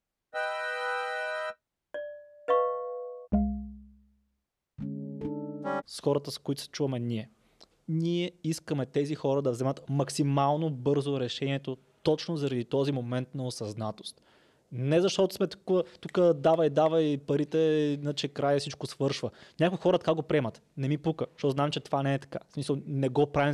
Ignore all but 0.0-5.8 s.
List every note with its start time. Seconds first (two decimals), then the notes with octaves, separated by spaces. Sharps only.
0.34 B4 D#5 G5 E6
1.94 D5
2.48 B4 D#5 F5 C#6
3.32 C2 G#3 F5
4.78 D3 G#3 C#4
5.21 D4 D#4 A4
5.64 G3 C#4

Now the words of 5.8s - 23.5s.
с хората, с които се чуваме ние, ние искаме тези хора да вземат максимално бързо решението точно заради този момент на осъзнатост. Не защото сме тук, тук давай, давай парите, иначе край всичко свършва. Някои хора така го приемат. Не ми пука, защото знам, че това не е така. В смисъл, не го правим